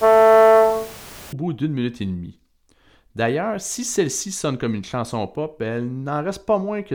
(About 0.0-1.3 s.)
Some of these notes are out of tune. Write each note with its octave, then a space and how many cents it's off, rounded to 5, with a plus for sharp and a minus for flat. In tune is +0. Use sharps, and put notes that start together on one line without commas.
A3 +10